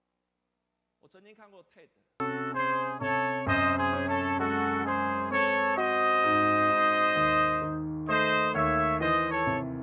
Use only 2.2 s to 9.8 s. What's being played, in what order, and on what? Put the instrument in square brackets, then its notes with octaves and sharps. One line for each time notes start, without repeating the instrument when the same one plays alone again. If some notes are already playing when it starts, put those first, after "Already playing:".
Already playing: [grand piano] C3 C#4 [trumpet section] F#4 A4
[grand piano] C#4 [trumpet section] G#4 C5
[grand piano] C3 [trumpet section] A4 C#5
[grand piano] F#2 [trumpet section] C5 D#5
[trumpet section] G#4 C5
[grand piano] C#4
[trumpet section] A4 C#5
[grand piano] G#3 [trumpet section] F#4 A4
[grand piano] G#3 [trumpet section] G#4 C5
[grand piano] C4 [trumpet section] A4 C#5
[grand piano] F#4 [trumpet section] C5 D#5
[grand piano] G#2
G#2
D#2
D#3
[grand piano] A3 [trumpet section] C5 D#5
[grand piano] D#2 [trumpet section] C#5 E5
[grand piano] E3 [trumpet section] C5 D#5
[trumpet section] A4 C#5
[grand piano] C3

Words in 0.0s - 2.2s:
我曾经看过 TED